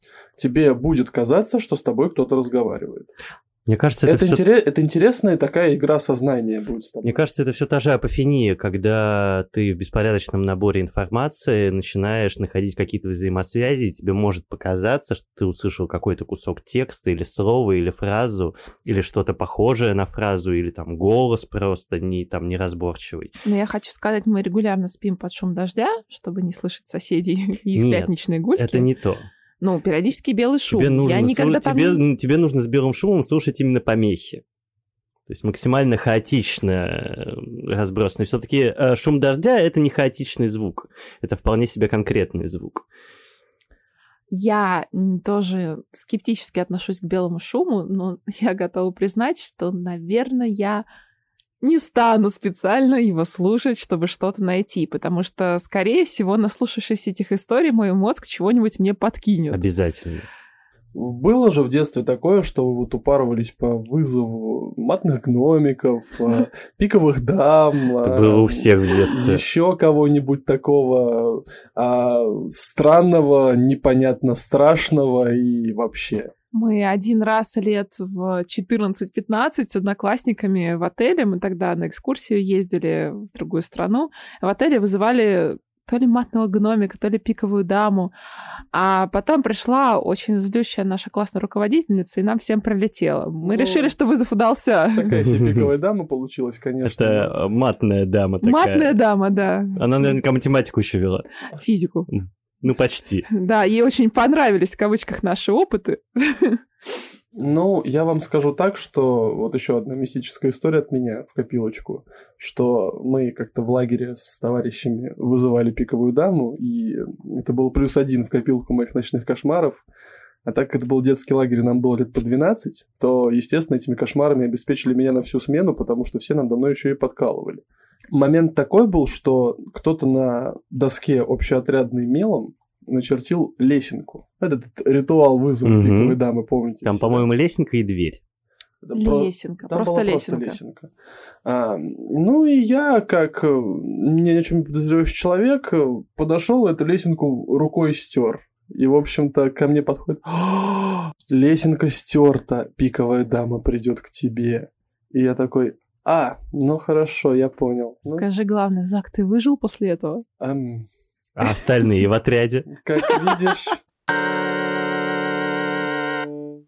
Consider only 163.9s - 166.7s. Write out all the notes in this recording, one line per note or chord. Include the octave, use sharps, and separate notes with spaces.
D3 F#3 A#4 C5 F#5 A#5 G6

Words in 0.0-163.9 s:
тебе будет казаться, что с тобой кто-то разговаривает. Мне кажется, это, это, все... интерес... это интересная такая игра сознания будет с тобой. Мне кажется, это все та же апофения, когда ты в беспорядочном наборе информации начинаешь находить какие-то взаимосвязи, и тебе может показаться, что ты услышал какой-то кусок текста или слова, или фразу, или что-то похожее на фразу, или там голос просто не, там, неразборчивый. Но я хочу сказать, мы регулярно спим под шум дождя, чтобы не слышать соседей и их Нет, пятничные гульки. это не то. Ну, периодически белый шум. Тебе нужно, я никогда там... тебе, тебе нужно с белым шумом слушать именно помехи. То есть максимально хаотично э, разбросанный. Все-таки э, шум дождя это не хаотичный звук. Это вполне себе конкретный звук. Я тоже скептически отношусь к белому шуму, но я готова признать, что, наверное, я не стану специально его слушать, чтобы что-то найти, потому что, скорее всего, наслушавшись этих историй, мой мозг чего-нибудь мне подкинет. Обязательно. Было же в детстве такое, что вы вот упарывались по вызову матных гномиков, а, пиковых дам. Это было у всех в детстве. Еще кого-нибудь такого а, странного, непонятно страшного и вообще. Мы один раз лет в 14-15 с одноклассниками в отеле, мы тогда на экскурсию ездили в другую страну, в отеле вызывали то ли матного гномика, то ли пиковую даму. А потом пришла очень злющая наша классная руководительница, и нам всем пролетело. Мы Ну, решили, что вызов удался. Такая себе пиковая дама получилась, конечно. Это матная дама такая. Матная дама, да. Она наверняка математику еще вела. Физику. Ну, почти. Да, ей очень понравились, в кавычках, наши опыты. Ну, я вам скажу так, что вот еще одна мистическая история от меня в копилочку, что мы как-то в лагере с товарищами вызывали пиковую даму, и это был плюс один в копилку моих ночных кошмаров. А так как это был детский лагерь, и нам было лет по 12, то, естественно, этими кошмарами обеспечили меня на всю смену, потому что все надо мной еще и подкалывали. Момент такой был, что кто-то на доске общеотрядной мелом начертил лесенку. Этот ритуал вызова Мгм. пиковой дамы, помните? Там, по-моему, лестника и дверь. Это про- Лесенка, Там просто была лесенка. просто лесенка. А, ну и я, как э, ни о чем не подозревающий человек, э, подошел эту лесенку рукой стер. И, в общем-то, ко мне подходит. «А, Лесенка стерта, пиковая дама придет к тебе. И я такой, а, ну хорошо, я понял. Ну, Скажи главное, Зак, ты выжил после этого? ам, А остальные в отряде? как видишь,